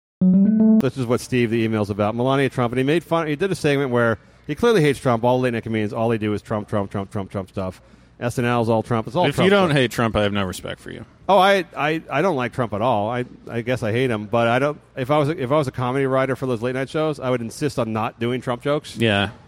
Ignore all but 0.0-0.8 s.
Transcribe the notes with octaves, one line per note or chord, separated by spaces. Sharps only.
F#3
G3
A3
A3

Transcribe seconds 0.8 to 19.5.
This is what Steve the email's about. Melania Trump, and he made fun. He did a segment where he clearly hates Trump. All late night comedians, all they do is Trump, Trump, Trump, Trump, Trump stuff. SNL's all Trump. It's all. Trump. If Trump you don't stuff. hate Trump, I have no respect for you. Oh, I, I, I don't like Trump at all. I, I guess I hate him, but I don't. If I was a, if I was a comedy writer for those late night shows, I would insist on not doing Trump jokes, Yeah,